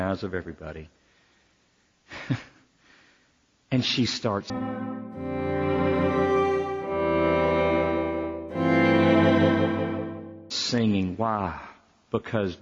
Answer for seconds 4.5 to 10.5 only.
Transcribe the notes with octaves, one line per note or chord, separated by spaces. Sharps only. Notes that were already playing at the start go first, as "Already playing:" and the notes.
Already playing: A2 G3 C4
F2 D3 G3 C4
G4
E2 E3 G3 C4
G2 E3 A3 C4 F4